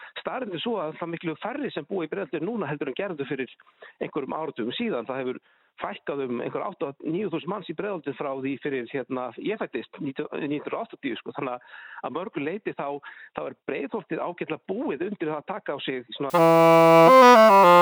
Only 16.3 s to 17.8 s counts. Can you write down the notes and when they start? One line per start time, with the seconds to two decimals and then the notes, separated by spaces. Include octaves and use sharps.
16.34 F3
16.38 E3
17.08 C4
17.22 B3
17.35 A3
17.50 G3
17.63 F3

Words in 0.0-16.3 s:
starfinn er svo að það miklu færri sem búi í bregðallir núna heldur en gerðu fyrir einhverjum áratugum síðan. Það hefur fækkað um einhver 8-9.000 manns í bregðaldið frá því fyrir hérna ég fættist 1980 sko þannig að mörgur leiti þá, þá er bregðholtið ágætla búið undir það að taka á sig